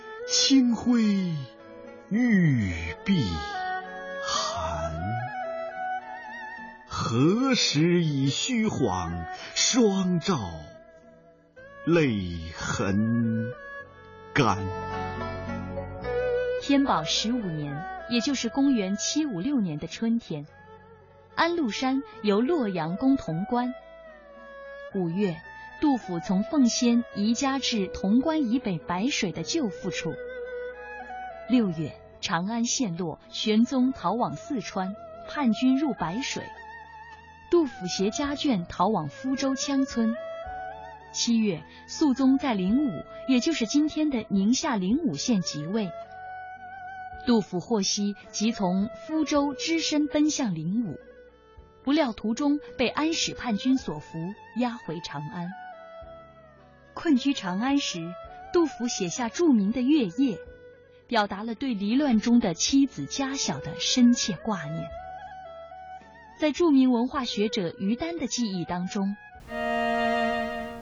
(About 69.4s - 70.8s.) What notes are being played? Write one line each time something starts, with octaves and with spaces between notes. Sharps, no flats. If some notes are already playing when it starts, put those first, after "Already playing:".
A#3 D#5 F5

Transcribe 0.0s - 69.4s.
清辉玉臂。何时已虚晃，双照泪痕干。天宝十五年，也就是公元七五六年的春天，安禄山由洛阳攻潼关。五月，杜甫从奉先移家至潼关以北白水的旧父处。六月，长安陷落，玄宗逃往四川，叛军入白水。杜甫携家眷逃往福州羌村。七月，肃宗在灵武，也就是今天的宁夏灵武县即位。杜甫获悉，即从福州只身奔向灵武，不料途中被安史叛军所俘，押回长安。困居长安时，杜甫写下著名的《月夜》，表达了对离乱中的妻子家小的深切挂念。在著名文化学者于丹的记忆当中，